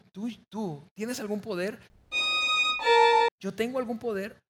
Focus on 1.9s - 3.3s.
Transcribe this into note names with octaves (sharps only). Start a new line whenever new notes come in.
D#6
A#4 A5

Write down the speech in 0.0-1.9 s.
¿Tú, tú tienes algún poder?